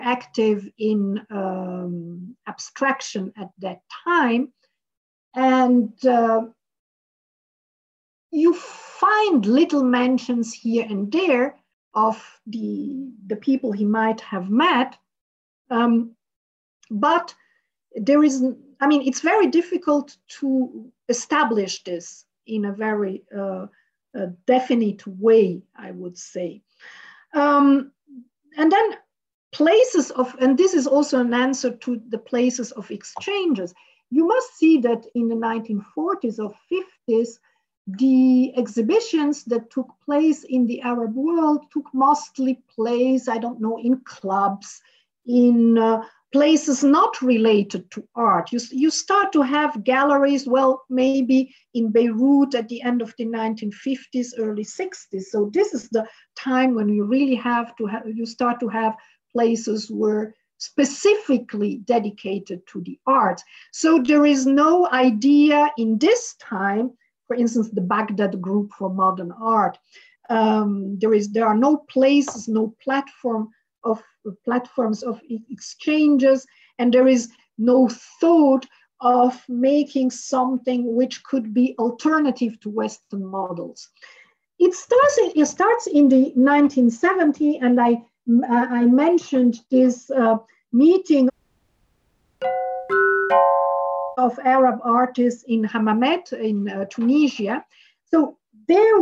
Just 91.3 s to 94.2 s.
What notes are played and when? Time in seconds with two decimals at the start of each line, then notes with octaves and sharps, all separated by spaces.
92.42 C5 F#5
92.90 G4 E6 F#6
93.30 C#5 F5 G5 A5 C6